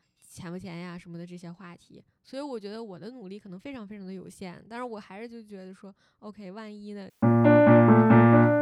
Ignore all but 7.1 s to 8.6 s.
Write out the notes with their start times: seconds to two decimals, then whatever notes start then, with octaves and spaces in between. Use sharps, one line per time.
7.22 A#2
7.44 D4
7.67 A#2
7.88 A3
8.10 A#2
8.32 D4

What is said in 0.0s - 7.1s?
钱不钱呀什么的这些话题。所以我觉得我的努力可能非常非常的有限，但是我还是就觉得说，OK，万一呢？